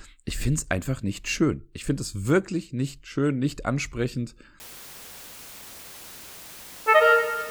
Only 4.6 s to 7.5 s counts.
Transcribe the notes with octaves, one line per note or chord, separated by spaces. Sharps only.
A4
D#5
A#4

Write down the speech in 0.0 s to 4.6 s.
Ich finde es einfach nicht schön. Ich finde es wirklich nicht schön, nicht ansprechend.